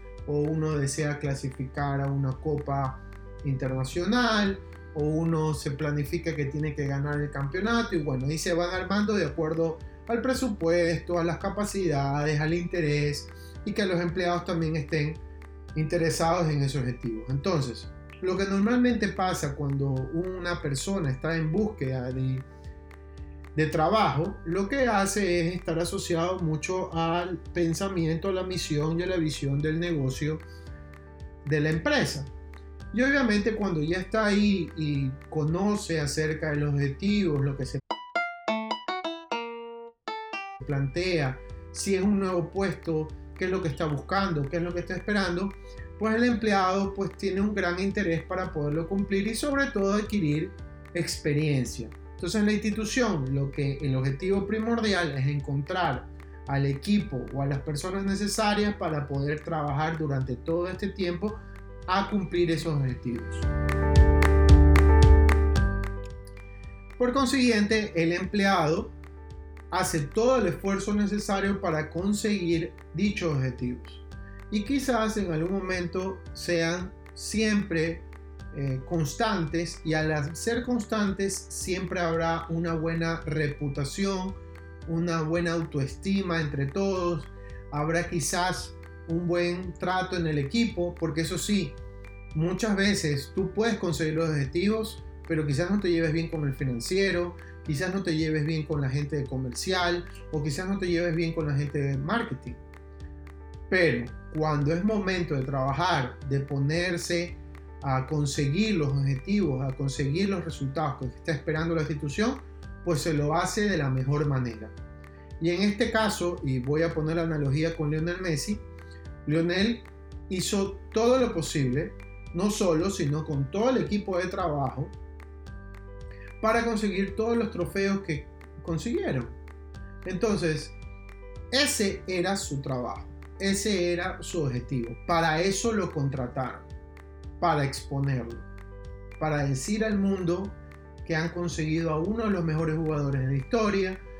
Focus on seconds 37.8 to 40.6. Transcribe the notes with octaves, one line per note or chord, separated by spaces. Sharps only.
B5
F5
A3
B5
F#4
E4
A#3
A4
G4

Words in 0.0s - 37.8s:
o uno desea clasificar a una copa internacional o uno se planifica que tiene que ganar el campeonato y bueno, ahí se van armando de acuerdo al presupuesto, a las capacidades, al interés y que los empleados también estén interesados en esos objetivos. Entonces, lo que normalmente pasa cuando una persona está en búsqueda de, de trabajo, lo que hace es estar asociado mucho al pensamiento, a la misión y a la visión del negocio de la empresa. Y obviamente cuando ya está ahí y conoce acerca de los objetivos, lo que se